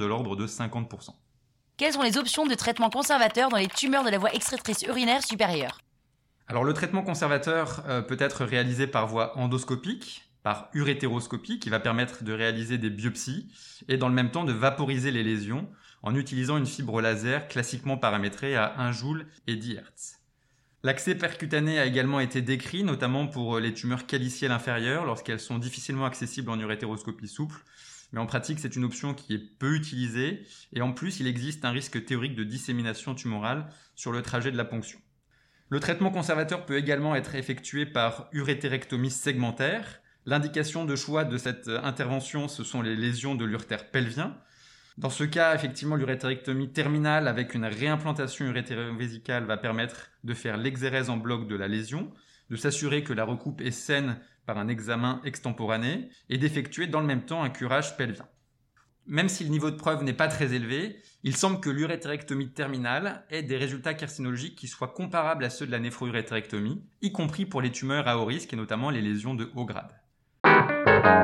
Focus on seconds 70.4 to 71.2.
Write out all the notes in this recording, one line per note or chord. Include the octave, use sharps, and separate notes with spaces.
D#3 E3 G#3 B3 F#4 G4
D4
G#1 D#3 G#3 A4 C#5
F#2 G#3 D#4